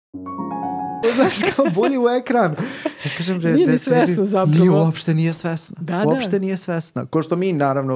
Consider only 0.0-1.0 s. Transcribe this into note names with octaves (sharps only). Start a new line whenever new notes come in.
F#2
C#6
C#3 F3 G#3 A#5
G#5
F#2 F#5
G#5
C#3